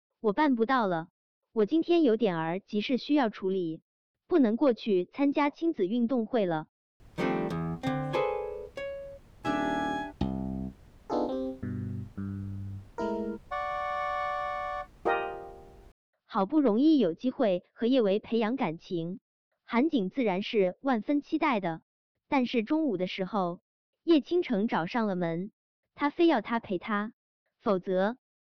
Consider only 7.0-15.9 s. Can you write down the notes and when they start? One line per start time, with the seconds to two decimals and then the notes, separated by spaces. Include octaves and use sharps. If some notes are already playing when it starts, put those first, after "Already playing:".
7.18 D#3 F3 G3 A3 C4 D4
7.50 E2
7.83 D3 C4
8.13 G#4 A4 B4 C5 D5 G#5
8.77 C#5
9.45 D#1 D4 G4 E5 G#5
10.21 C2
11.10 B3 D4 D#4 F4 G#4 A4
11.29 C4 G4
11.63 G2 B2
12.18 G2
12.98 G#3 A3 E4 A#4
13.51 D5 F#5 C#6
15.05 F4 G4 A#4 D#5